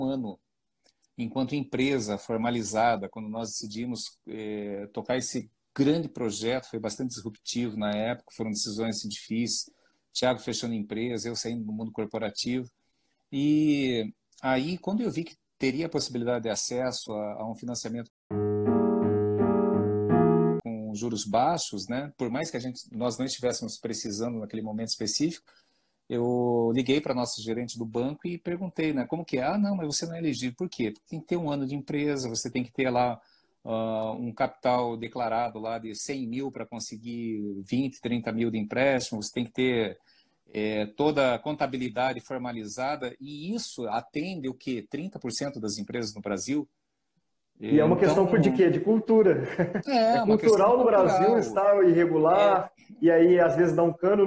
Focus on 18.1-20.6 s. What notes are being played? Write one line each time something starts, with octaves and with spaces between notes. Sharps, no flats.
G#2
G3 A#3 E4 G#4
G#2
G3 A#3 E4 G#4
G#2
E3 A#3 F4 G#4